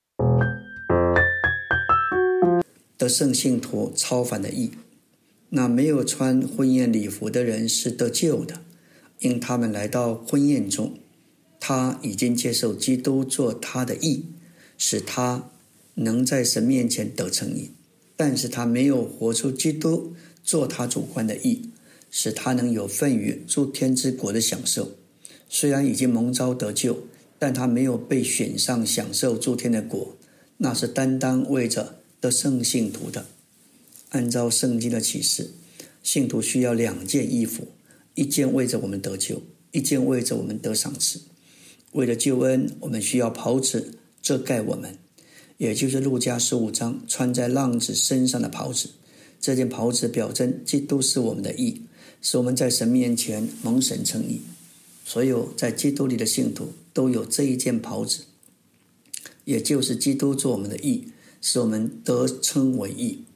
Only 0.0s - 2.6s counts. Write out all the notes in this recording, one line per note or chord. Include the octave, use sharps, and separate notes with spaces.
E1
G6
F2
A6
G#6
G6
E6
F#4
F3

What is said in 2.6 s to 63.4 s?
的圣信徒超凡的意。那没有穿婚宴礼服的人是得救的，因他们来到婚宴中，他已经接受基督做他的义，使他能在神面前得成义。但是他没有活出基督。做他主观的意，使他能有份于诸天之国的享受。虽然已经蒙召得救，但他没有被选上享受诸天的果，那是担当为着得圣信徒的。按照圣经的启示，信徒需要两件衣服：一件为着我们得救，一件为着我们得赏赐。为了救恩，我们需要袍子遮盖我们，也就是路加十五章穿在浪子身上的袍子。这件袍子表征基督是我们的义，是我们在神面前蒙神称义。所有在基督里的信徒都有这一件袍子，也就是基督做我们的义，使我们得称为义，